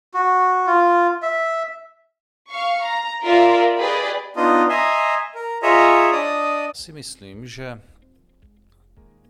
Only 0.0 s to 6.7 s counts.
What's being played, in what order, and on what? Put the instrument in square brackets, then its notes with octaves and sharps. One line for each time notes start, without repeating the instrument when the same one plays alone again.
[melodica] F#4
F4
E5
[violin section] F5 C#6
A#5
F4 A#4 D5 E5
G4 G#4 B4 D5 D#5 B5
[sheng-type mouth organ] B3 D4 D#4 F4 D#5
D#5 E5 G#5 A#5 C6
A#4
F4 G#4 C#5 D#5 E5 A#5
D4 D5 D#5 D#6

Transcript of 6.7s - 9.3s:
si myslím, že